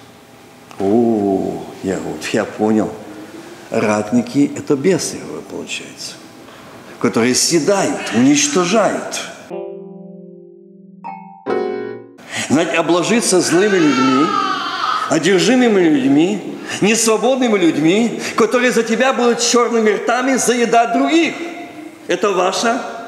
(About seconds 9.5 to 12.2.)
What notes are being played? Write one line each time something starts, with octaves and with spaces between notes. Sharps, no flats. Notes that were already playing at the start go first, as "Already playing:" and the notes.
F3 G3
G5 A5 A#5
A#2 G3 G#3 C4 C#4 F4 F#4 A#4